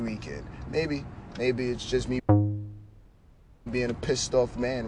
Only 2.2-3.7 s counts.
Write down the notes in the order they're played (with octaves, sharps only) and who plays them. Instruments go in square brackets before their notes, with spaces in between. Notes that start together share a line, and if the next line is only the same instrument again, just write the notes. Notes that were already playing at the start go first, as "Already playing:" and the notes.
[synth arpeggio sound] G#2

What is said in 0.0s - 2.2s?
weekend. Maybe, maybe it's just me